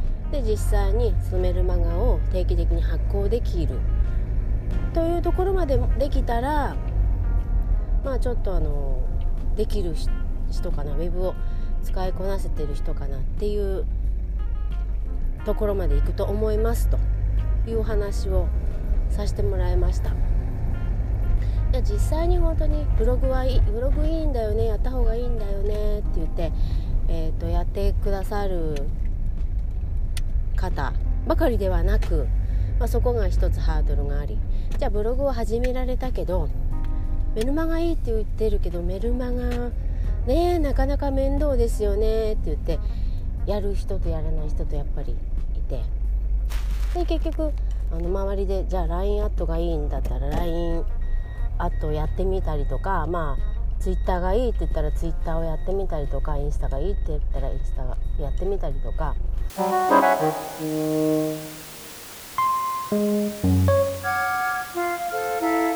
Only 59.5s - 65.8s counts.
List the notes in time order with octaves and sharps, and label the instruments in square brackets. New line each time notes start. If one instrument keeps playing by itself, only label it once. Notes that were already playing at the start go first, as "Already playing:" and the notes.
[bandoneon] F#3 G3
F#4
G3 C#4 D#4 E4 G#4 C5
C#5 E5 F#5 G#5
D#3
[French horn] D#3
[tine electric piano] C6
G#3
F#2
C#5
[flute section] F#5 D6 F6 G#6
F4
F5
A4 C5 F5 F6
E4 A4 F5 A#5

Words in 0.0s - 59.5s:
で実際にそのメルマガを定期的に発行できるというところまでできたらまあちょっとあのできる人かなウェブを使いこなせてる人かなっていうところまで行くと思いますという話をさせてもらいました。いや実際に本当にブログはいいブログいいんだよねやった方がいいんだよねって言って、えーと、とやってくださる方ばかりではなく、まあ、そこが一つハードルがあり。じゃあブログを始められたけどメルマガいいって言ってるけどメルマガねなかなか面倒ですよねって言ってやる人とやらない人とやっぱりいて。で結局 あの周りでじゃあ LINE アットがいいんだったら LINE アットやってみたりとかまあツイッターがいいって言ったらツイッターをやってみたりとかインスタがいいって言ったらインスタやってみたりとか